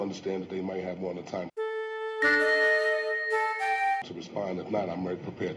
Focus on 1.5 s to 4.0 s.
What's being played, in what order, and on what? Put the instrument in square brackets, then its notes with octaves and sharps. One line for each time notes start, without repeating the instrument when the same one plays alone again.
[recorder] A4
[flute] D4 [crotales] A#6
[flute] D#5
A4
G5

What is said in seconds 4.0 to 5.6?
to respond. If not, I'm very prepared